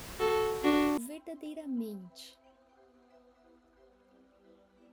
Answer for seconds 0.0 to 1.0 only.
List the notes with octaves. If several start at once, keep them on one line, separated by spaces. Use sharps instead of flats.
F#4 A4
D4 F#4